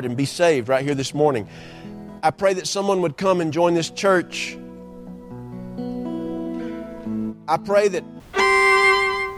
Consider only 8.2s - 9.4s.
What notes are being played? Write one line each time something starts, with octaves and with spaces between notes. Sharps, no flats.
G4 C6